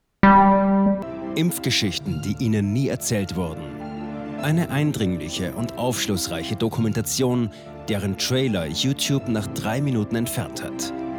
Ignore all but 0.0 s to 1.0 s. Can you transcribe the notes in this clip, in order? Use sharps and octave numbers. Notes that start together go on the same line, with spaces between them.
G3